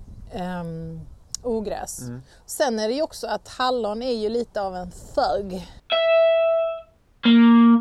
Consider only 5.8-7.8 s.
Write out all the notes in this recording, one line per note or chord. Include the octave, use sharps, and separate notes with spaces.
E5
A#3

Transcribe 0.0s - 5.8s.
ehm, ogräs. Sen är det ju också att hallon är ju lite av en thug.